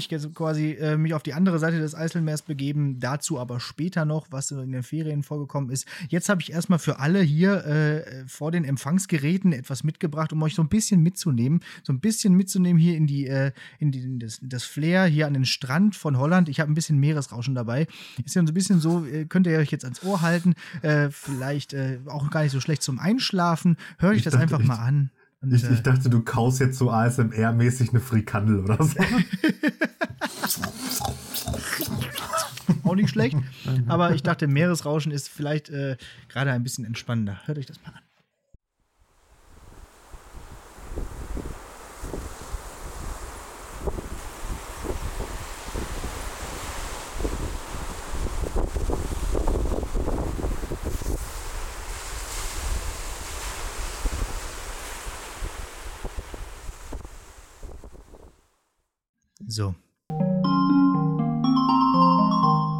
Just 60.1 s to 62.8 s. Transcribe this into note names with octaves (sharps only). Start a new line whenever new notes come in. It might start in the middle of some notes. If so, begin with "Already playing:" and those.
Already playing: D#3
F#3
C#4 C6
C#4
D#3
A#3
C4 C#6
C6
C4 A#5
C6
F3 C6
A#5
C6
G#3
C#6
D#3 C6